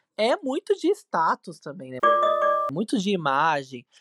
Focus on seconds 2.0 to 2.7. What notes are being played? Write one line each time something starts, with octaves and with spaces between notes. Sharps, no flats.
F4 A#4 D5 D6
D#5 D#6
D5 D6